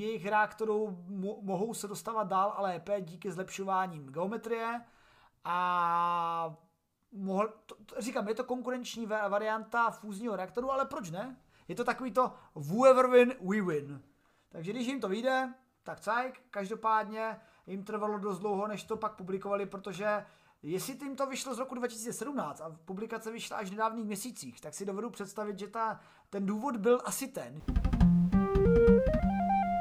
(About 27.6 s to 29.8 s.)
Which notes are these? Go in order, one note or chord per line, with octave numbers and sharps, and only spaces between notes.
C4
A#3
C4
A#3
F3
G3 G4
D#3
F3 A#4
A#3
G3
C5
C4 D#5
A#3
G3 F5
G5
F5
G5
F5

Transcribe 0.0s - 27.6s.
jejich reaktoru mo- mohou se dostávat dál a lépe díky zlepšováním geometrie a mohl, to, to, říkám, je to konkurenční varianta fúzního reaktoru, ale proč ne? Je to takový to whoever win, we win. Takže když jim to vyjde, tak cajk, každopádně jim trvalo dost dlouho, než to pak publikovali, protože jestli tím to vyšlo z roku 2017 a publikace vyšla až v nedávných měsících, tak si dovedu představit, že ta, ten důvod byl asi ten,